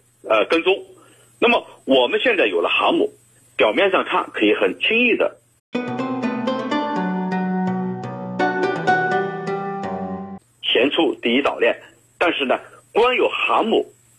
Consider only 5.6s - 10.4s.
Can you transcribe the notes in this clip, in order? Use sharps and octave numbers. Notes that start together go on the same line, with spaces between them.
B3 B4
B2
C4 C5
A3 B3 B4
C4 C5
A3
D4 D5
F#3
F#3
B2
B1
D4 F#4 F#5
G4 G5
E3
F#4 F#5
G3
G3
F#2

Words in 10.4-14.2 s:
潜出第一岛链，但是呢，光有航母